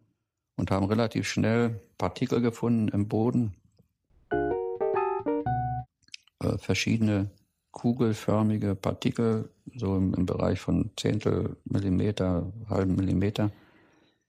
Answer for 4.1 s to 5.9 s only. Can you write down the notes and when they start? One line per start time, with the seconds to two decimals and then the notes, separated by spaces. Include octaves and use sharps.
4.31 C#2 D4 F4 G#4 F5 F#6
4.51 F#4 A#4
4.81 G4 A4 D#5
4.94 F#4 G4 G#5 A5 D#6 E6
5.26 D4 A#4
5.46 C#2 B2 F#5